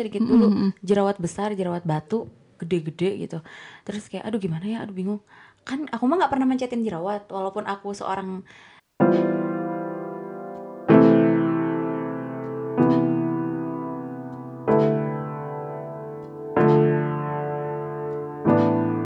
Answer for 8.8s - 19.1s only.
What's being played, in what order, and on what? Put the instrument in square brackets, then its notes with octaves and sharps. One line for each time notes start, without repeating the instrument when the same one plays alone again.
[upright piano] E3 G3 B3 F4 C5
C3 E3 A3 C4
C3 E3 B3
D3 A3 E4 G4 B4
D3 F3 A3
A2 E3 B3 D4